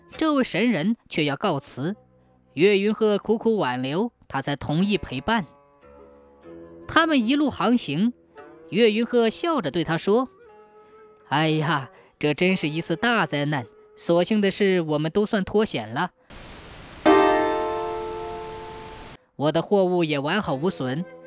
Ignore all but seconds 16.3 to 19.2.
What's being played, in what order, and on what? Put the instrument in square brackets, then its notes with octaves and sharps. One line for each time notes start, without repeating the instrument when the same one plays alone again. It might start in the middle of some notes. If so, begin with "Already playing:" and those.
[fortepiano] D#4 G4 [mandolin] F4 A4 A#5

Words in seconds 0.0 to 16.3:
这位神人却要告辞。岳云鹤苦苦挽留，他才同意陪伴。他们一路航行，岳云鹤笑着对他说：“哎呀，这真是一次大灾难。所幸的是，我们都算脱险了，